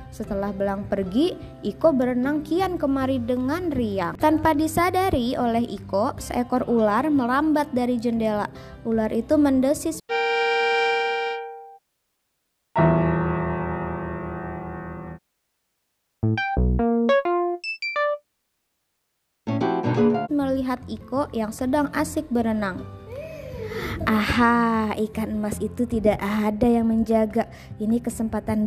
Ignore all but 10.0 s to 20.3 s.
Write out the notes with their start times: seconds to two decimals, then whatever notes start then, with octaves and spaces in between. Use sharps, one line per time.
10.10 A#4 G5
12.76 D#1 E2 E5 A#5
16.23 A2
16.38 G5
16.57 B1
16.79 A#3
17.09 C#5
17.25 F4
17.64 E7
17.82 D7
17.96 D5
19.47 A2 C#4
19.61 F3 C4 E4 F#4 G4
19.83 G2 B2 D3 D#3 B3 D#4
19.96 D3 A#3 G#4 B4
20.10 D2 F5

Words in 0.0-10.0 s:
Setelah Belang pergi, Iko berenang kian kemari dengan riang. Tanpa disadari oleh Iko, seekor ular melambat dari jendela. Ular itu mendesis